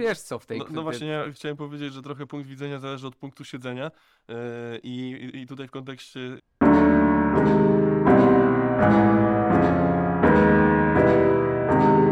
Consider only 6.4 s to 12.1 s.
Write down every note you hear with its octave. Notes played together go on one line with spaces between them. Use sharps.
D#2 D3 F#3 A3 D4
C3 D#3 G#3
C2 B2 G3 C4 E4
A1 G#2 E3
F2 C#3 F3
D#2 D#3 G#3 B3
B2 G3 B3 E4
E2 C3 D#3 G#3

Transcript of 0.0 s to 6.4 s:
wiesz co w tej No, no właśnie, ja chciałem powiedzieć, że trochę punkt widzenia zależy od punktu siedzenia yy, i, i tutaj w kontekście